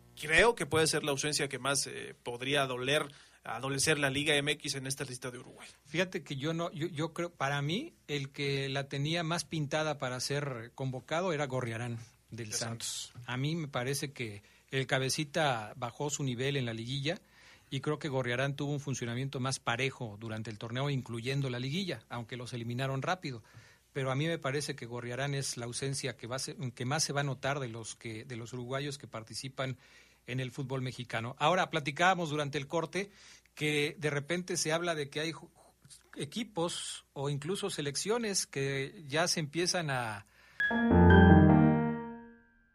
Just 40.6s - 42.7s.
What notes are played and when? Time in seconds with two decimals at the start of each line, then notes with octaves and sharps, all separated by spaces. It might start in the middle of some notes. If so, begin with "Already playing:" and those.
Already playing: G#6
40.71 A#3
40.90 F2
41.10 G3 G6
41.30 D#3
41.49 A#3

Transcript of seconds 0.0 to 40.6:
Creo que puede ser la ausencia que más eh, podría doler, adolecer la Liga MX en esta lista de Uruguay. Fíjate que yo no, yo, yo creo, para mí, el que la tenía más pintada para ser convocado era Gorriarán del De Santos. A mí me parece que el cabecita bajó su nivel en la liguilla y creo que Gorriarán tuvo un funcionamiento más parejo durante el torneo, incluyendo la liguilla, aunque los eliminaron rápido. Pero a mí me parece que Gorriarán es la ausencia que, va a ser- que más se va a notar de los, que, de los uruguayos que participan en el fútbol mexicano. Ahora, platicábamos durante el corte que de repente se habla de que hay equipos o incluso selecciones que ya se empiezan a,